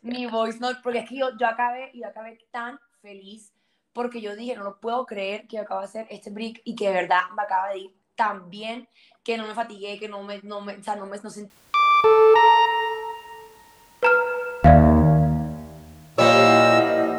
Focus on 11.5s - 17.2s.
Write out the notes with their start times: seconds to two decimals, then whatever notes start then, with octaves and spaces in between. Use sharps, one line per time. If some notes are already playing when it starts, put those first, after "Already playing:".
11.74 D6
12.04 A4
12.36 A#5
14.03 B4 A#5 F6
14.64 D#2 D5 E5 F5
16.18 A#2 F3 G3 C#5 D#5 E6
16.43 E4 E5 F#5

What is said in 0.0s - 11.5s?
mi voice note, porque es que yo, yo acabé y yo acabé tan feliz porque yo dije, no lo puedo creer que yo acabo de hacer este brick y que de verdad me acaba de ir tan bien que no me fatigué, que no me, no me, o sea, no me, no sen-